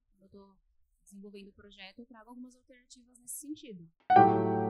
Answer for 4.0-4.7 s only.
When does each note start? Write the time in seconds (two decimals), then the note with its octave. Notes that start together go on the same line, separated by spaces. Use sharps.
4.10 F#5
4.16 A2 F#3 A3 G4 G5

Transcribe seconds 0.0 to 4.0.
Quando eu tô desenvolvendo o projeto, eu trago algumas alternativas nesse sentido.